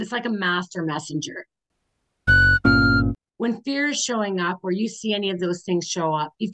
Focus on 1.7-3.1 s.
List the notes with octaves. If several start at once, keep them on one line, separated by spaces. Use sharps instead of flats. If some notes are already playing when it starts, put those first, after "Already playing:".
F#1 F#6
G1 A#2 C#4 F6